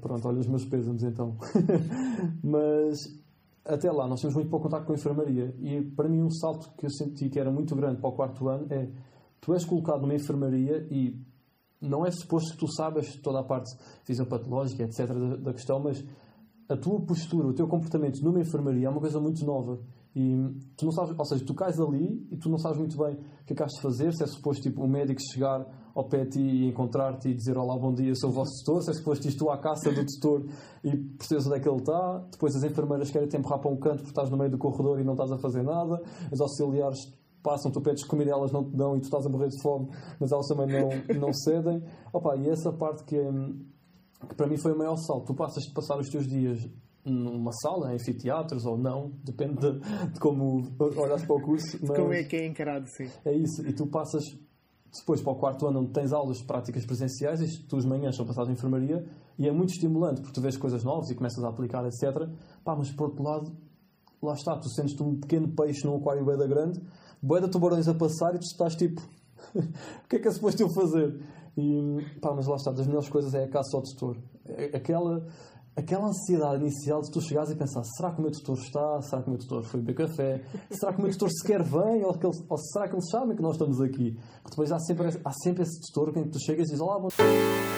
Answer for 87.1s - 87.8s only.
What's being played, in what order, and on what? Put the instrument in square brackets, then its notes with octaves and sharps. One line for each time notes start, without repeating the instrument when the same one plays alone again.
[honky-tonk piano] A2 G3 C#4 A4